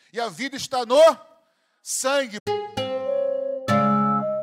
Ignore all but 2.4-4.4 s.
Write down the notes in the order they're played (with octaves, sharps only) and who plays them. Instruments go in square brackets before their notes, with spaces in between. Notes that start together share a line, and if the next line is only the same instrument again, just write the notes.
[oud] G#4
[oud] C4 [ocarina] C5
[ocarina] C#5
[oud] C#3 G#3 D5 [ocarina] E6
[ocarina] D#5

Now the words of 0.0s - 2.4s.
E a vida está no sangue.